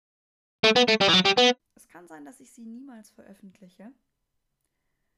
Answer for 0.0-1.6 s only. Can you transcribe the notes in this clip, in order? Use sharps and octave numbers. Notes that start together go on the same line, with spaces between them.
A3
B3
A3
G3
E3
F#3
G3
B3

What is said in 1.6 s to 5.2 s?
Es kann sein, dass ich sie niemals veröffentliche.